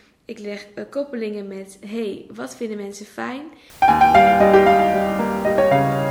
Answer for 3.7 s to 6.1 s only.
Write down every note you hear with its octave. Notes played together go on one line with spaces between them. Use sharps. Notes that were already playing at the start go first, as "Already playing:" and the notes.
G5
D#2 G#5
G5
G3 F5
F5
G3 D#5
G4
G3 F5
F5
G3
A#3
G3 D#5
C#5
C#3 F5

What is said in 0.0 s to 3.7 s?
Ik leg uh, koppelingen met, hey, wat vinden mensen fijn?